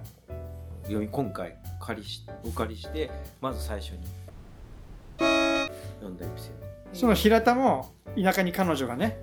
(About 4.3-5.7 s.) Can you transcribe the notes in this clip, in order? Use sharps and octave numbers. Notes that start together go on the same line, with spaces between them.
C#4 E4 D#5 C#6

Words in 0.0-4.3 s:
読み今回借りしお借りしてまず最初に